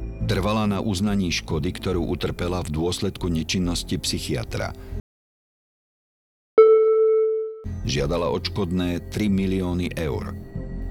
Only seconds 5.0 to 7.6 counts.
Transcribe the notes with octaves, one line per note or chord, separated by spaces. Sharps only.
A4